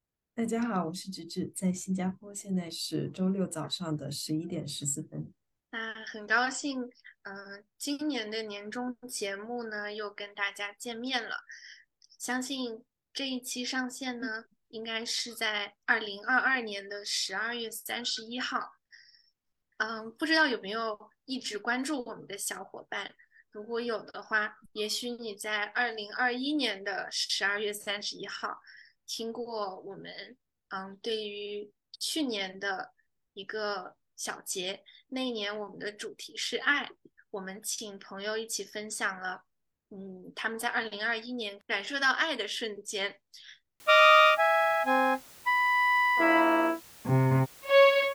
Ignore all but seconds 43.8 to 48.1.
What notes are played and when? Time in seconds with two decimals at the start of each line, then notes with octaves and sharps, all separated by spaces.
43.88 D#5 D6 D#6 F6
44.38 E5 G#5
44.86 C4 G#5
45.46 B5
46.18 A#1 A#3 E4
47.07 C3
47.68 C#5